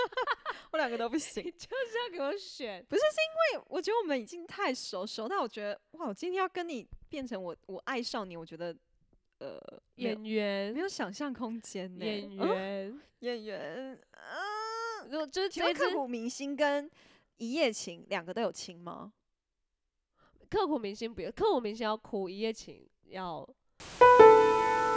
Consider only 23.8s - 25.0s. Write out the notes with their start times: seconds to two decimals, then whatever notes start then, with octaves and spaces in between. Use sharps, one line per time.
24.01 B4
24.19 A4